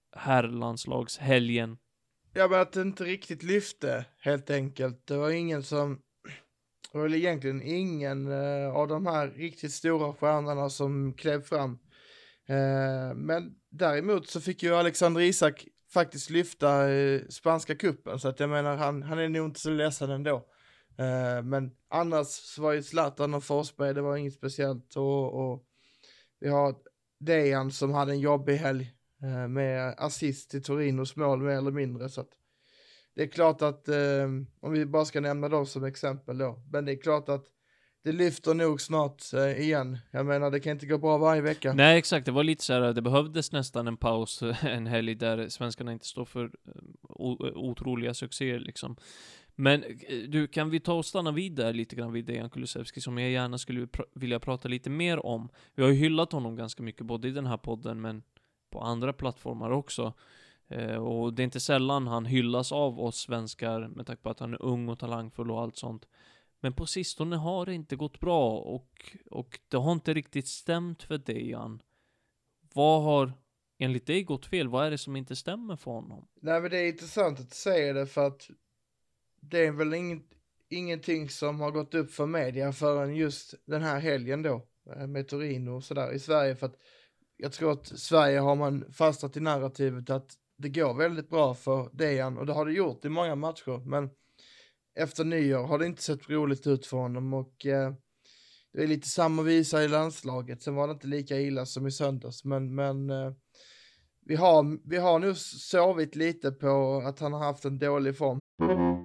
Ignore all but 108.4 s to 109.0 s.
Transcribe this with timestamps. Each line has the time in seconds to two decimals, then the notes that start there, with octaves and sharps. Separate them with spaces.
108.60 E2
108.67 F#3
108.75 F2